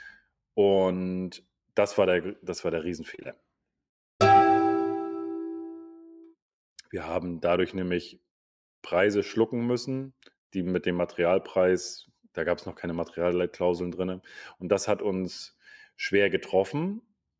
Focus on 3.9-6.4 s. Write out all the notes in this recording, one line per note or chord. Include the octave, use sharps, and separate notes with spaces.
E4 G4 E5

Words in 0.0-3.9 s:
Und das war der, das war der Riesenfehler.